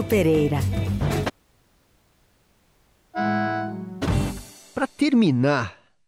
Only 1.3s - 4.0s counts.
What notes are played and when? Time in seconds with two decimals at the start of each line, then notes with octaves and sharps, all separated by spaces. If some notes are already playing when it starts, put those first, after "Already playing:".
3.16 A2 E3 G#3 E4 F#5
3.64 F#3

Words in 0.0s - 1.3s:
Pereira.